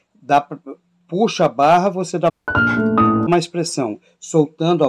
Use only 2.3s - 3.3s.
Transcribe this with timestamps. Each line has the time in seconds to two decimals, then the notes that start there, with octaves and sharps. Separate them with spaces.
2.48 F#6
2.55 A#1 F6
2.77 A3
2.98 A2 D#6